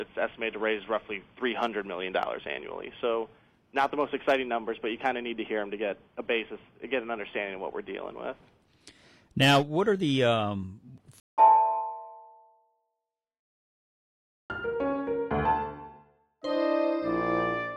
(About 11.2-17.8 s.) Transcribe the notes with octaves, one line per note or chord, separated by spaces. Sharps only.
A#4 D5 E5 G#5 A5 C6
F6
A#4
C#4
A#4
D2
A5
D4 E4 C5 D#5
A#1 D5